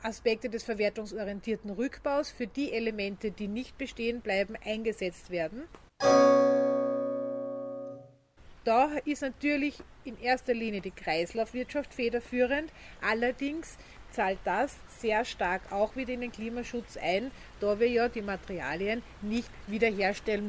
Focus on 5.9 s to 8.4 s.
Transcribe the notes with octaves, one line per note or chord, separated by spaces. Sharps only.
B2 C#4 G#5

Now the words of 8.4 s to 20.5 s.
Da ist natürlich in erster Linie die Kreislaufwirtschaft federführend. Allerdings zahlt das sehr stark auch wieder in den Klimaschutz ein, da wir ja die Materialien nicht wiederherstellen